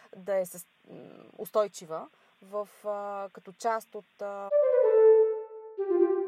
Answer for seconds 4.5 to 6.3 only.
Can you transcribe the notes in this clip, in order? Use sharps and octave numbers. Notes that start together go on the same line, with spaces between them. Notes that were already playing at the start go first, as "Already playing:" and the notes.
D5
C5
B4
A4
G4
F4
G4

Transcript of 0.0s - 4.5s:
да е с, устойчива в, а, като част от